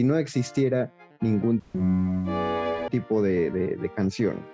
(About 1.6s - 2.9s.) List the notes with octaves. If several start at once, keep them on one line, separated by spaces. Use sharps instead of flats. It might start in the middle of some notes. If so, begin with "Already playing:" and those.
F#2 F#3
B3 E4 G#4 D5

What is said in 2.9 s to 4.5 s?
tipo de, de- canción?